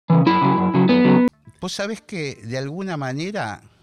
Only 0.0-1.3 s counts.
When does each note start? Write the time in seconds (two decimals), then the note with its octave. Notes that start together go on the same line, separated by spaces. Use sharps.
0.10 C#3 E3
0.26 F#2 E4
0.41 C#3 F#3
0.57 F#2
0.74 C#3 F#3
0.89 F#2 B3
1.05 C#3 F#3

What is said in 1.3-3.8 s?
Vos sabés que de alguna manera